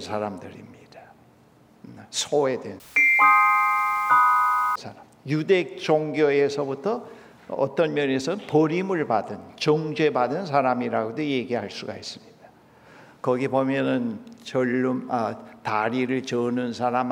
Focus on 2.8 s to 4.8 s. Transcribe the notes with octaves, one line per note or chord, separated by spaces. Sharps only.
C7 D7
G#5 C6 D#6 G6
B5 D#6 F#6